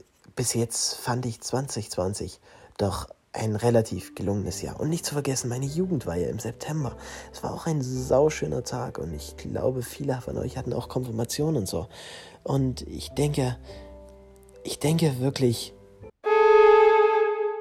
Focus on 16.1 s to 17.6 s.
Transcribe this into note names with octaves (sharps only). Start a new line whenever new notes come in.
G#4 A4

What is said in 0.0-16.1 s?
bis jetzt fand ich 2020 doch ein relativ gelungenes Jahr. Und nicht zu vergessen, meine Jugendweihe im September. Es war auch ein sauschöner Tag und ich glaube, viele von euch hatten auch Konfirmationen und so. Und ich denke, ich denke wirklich,